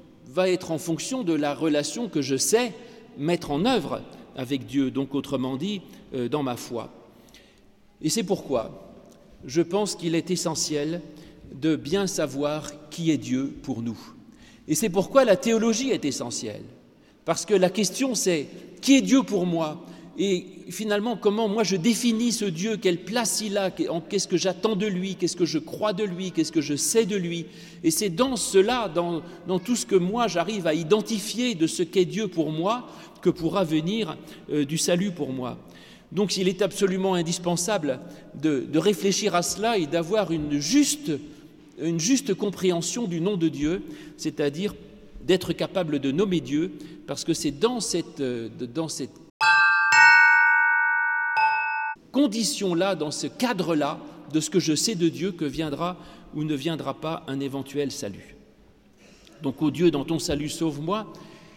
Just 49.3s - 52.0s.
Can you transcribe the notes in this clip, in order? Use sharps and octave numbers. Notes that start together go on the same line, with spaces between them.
A5 D6 F6 G6 E7
A5 A#5 F#6 A#6 C#7 E7
A5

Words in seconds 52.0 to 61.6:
condition-là, dans ce cadre-là, de ce que je sais de Dieu, que viendra ou ne viendra pas un éventuel salut. Donc, ô Dieu, dans ton salut, sauve-moi.